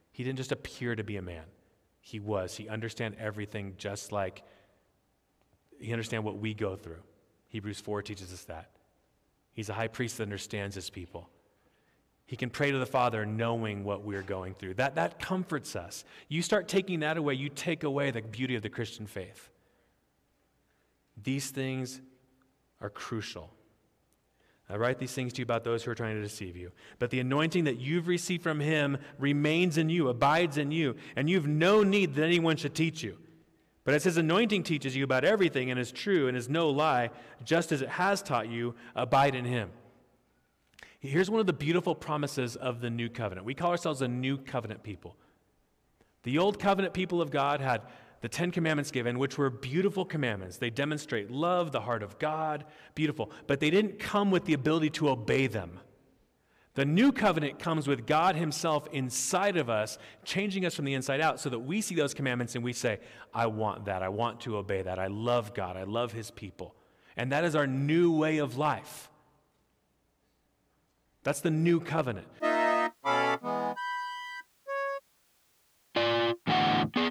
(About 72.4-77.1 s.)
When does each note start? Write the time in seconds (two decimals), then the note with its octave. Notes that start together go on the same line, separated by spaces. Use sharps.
72.42 A#3 D#4 F4 D#5 E5
73.05 B2 C#4 A4 F5 B5 D6
73.43 E3 G#3 B3
73.77 B5 G6
74.68 C#5
75.96 F4 D5
76.47 E2 A2 D3 F#4 F#5
76.96 B3 G#4